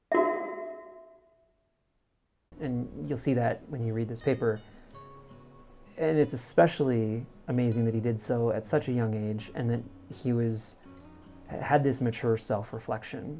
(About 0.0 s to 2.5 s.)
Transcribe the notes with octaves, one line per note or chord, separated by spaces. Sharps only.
F#4 E5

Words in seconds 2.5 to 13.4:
And you'll see that when you read this paper. And it's especially amazing that he did so at such a young age and that he was had this mature self-reflection.